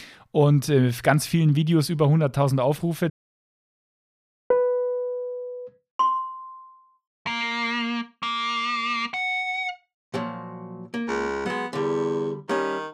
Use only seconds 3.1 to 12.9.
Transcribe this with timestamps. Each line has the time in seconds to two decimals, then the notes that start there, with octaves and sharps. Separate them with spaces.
4.50 B4
5.99 C6
7.27 A#3
8.23 A#3
9.14 F#5
10.14 A#2 F3 F#3
10.94 A#3
11.08 C#2
11.46 F#3 G#3 B3
11.73 E2 D3 G3
12.49 D#3 G3 C#4